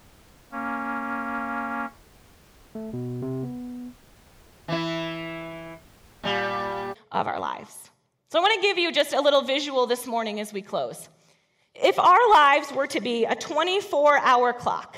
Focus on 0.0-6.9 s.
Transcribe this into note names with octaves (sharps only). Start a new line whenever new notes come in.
A#3 C#4
A3
B2
C3
B3
E3 E4
A#2 G3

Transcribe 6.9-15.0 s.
of our lives. So I want to give you just a little visual this morning as we close. If our lives were to be a 24 hour clock,